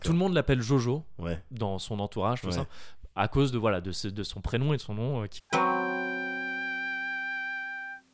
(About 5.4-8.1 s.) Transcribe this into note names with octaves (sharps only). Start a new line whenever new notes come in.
F#3 C4 B4 G5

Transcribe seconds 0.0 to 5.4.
Tout le monde l'appelle Jojo ouais. dans son entourage, tout Ouais. ça, à cause de voilà de, ce- de son prénom et de son nom euh, qui